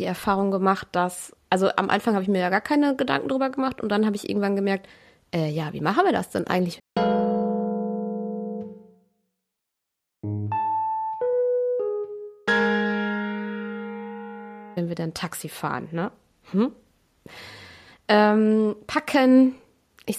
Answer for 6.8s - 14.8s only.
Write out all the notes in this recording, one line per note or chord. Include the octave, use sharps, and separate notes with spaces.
F#3 G#3 A4 B4 F5
G#2
A5
B4
G#4
G#3 A#4 G#6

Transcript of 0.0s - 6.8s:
Erfahrung gemacht, dass, also am Anfang habe ich mir ja gar keine Gedanken drüber gemacht und dann habe ich irgendwann gemerkt, äh, ja, wie machen wir das denn eigentlich,